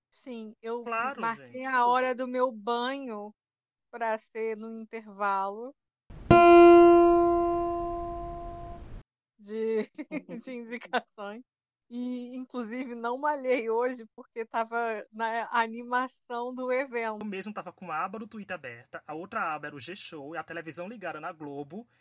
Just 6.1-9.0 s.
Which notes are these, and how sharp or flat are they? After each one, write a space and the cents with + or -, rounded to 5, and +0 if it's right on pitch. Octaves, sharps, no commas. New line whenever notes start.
F4 -25